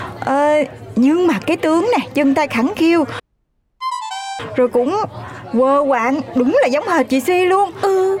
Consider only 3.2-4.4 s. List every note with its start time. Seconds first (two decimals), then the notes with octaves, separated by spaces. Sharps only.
3.82 C6
3.91 B5
4.01 A5
4.11 G5